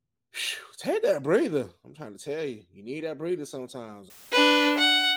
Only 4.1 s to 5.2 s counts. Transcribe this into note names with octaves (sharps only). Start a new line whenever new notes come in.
D4 B4
F#5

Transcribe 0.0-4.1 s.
take that breather. I'm trying to tell you, you need that breather sometimes.